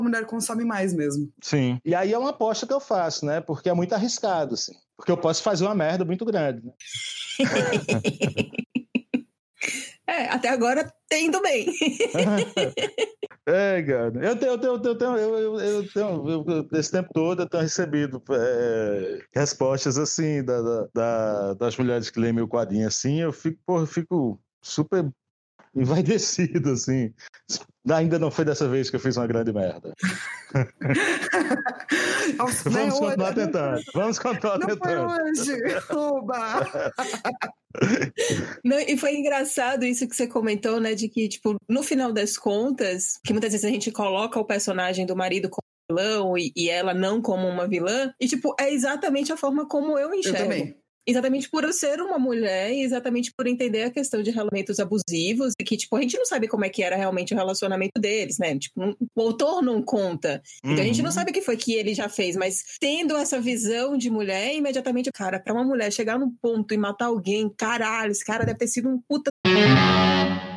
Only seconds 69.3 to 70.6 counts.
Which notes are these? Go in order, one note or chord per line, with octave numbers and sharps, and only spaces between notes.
F#3
G#3
C3
F#2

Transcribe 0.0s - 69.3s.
a mulher consome mais mesmo. Sim. E aí é uma aposta que eu faço, né? Porque é muito arriscado, assim. Porque eu posso fazer uma merda muito grande, né? É, até agora tem indo bem. é, cara. Eu tenho, eu tenho, eu tenho, eu, eu tenho eu, esse tempo todo eu tenho recebido é, respostas assim da, da, das mulheres que leem meu quadrinho assim, eu fico, porra, eu fico super envaidecido, assim. Ainda não foi dessa vez que eu fiz uma grande merda. Nossa, Vamos continuar tentando. Vamos continuar não tentando. Foi hoje. Oba! Não, e foi engraçado isso que você comentou, né? De que, tipo, no final das contas, que muitas vezes a gente coloca o personagem do marido como vilão e, e ela não como uma vilã, e, tipo, é exatamente a forma como eu enxergo. Eu também. Exatamente por eu ser uma mulher e exatamente por entender a questão de relacionamentos abusivos e que, tipo, a gente não sabe como é que era realmente o relacionamento deles, né? Tipo, o autor não conta. Então a gente não uhum. sabe o que foi que ele já fez, mas tendo essa visão de mulher, imediatamente, cara, para uma mulher chegar num ponto e matar alguém, caralho, esse cara deve ter sido um puta